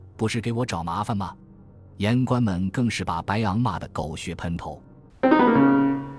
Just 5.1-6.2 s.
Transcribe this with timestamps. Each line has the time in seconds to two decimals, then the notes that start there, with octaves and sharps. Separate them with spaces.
5.23 C4
5.31 D#4
5.39 B3
5.47 A#3
5.55 C#3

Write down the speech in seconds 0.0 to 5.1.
不是给我找麻烦吗？言官们更是把白昂骂得狗血喷头。